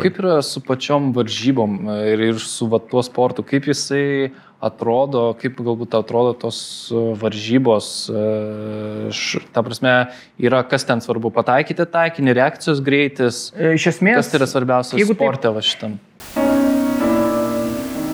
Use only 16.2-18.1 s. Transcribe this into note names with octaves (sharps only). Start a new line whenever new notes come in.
B2 C#4 D#4
A#2 D4 E4
C3
D#3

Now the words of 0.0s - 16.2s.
kaip yra su pačiom varžybom e, ir, ir su va, tuo sportu, kaip jisai atrodo, kaip galbūt atrodo tos e, varžybos, š, ta prasme, yra kas ten svarbu, pataikyti taikinį, reakcijos greitis. Iš esmės, kas tai yra svarbiausia sporte va šitam?